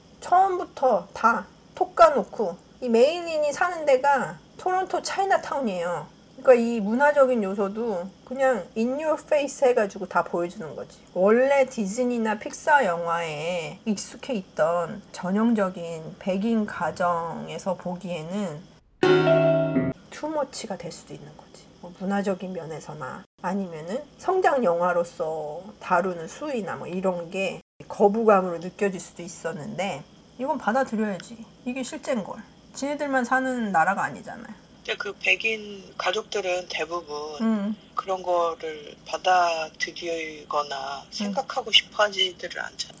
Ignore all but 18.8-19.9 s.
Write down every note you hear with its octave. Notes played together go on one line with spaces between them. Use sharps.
D#3 C#4 F#4
E5
F2 C3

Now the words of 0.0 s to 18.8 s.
처음부터 다 톡 까놓고 이 메일린이 사는 데가 토론토 차이나타운이에요. 그러니까 이 문화적인 요소도 그냥 in your face 해가지고 다 보여주는 거지. 원래 디즈니나 픽사 영화에 익숙해 있던 전형적인 백인 가정에서 보기에는